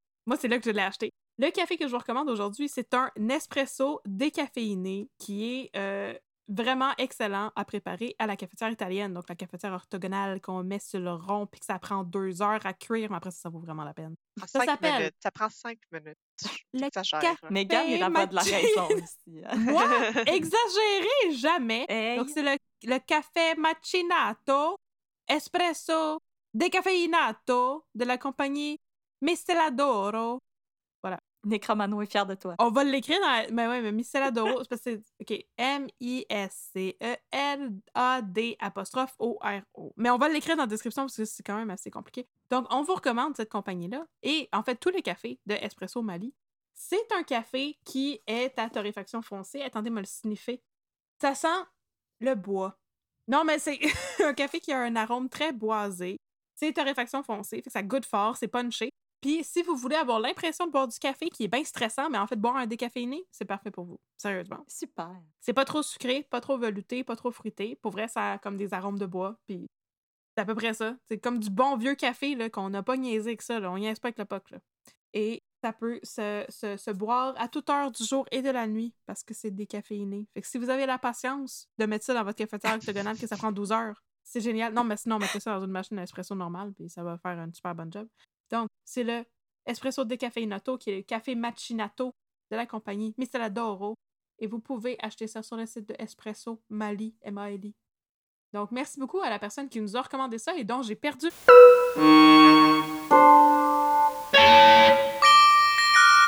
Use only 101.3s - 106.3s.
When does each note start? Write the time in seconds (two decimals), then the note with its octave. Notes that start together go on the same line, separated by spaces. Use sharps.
101.48 B4 E6
101.99 D#3 C#6
103.11 D4 C5
104.34 C#5 A5
105.22 D6 A#6 D7 G7
105.78 A#6
105.94 F6 F#6 A#6 D7